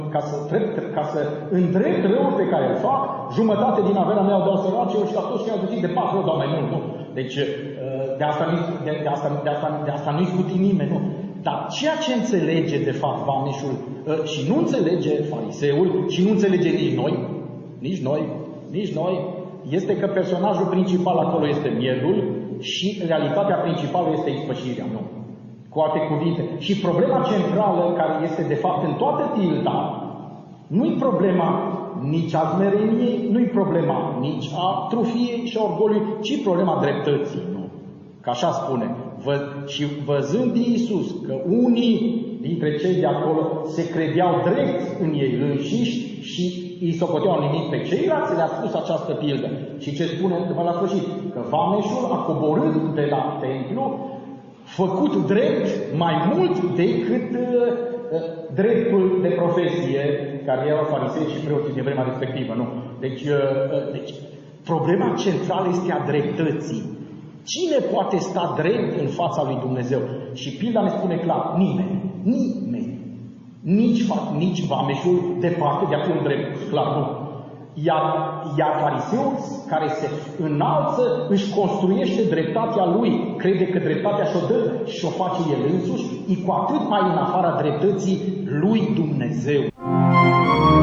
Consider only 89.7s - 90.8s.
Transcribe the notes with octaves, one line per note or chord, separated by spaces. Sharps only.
C3 F3 C4 F4
C6
D#2 C#3 F3 A#3 D#4 C#6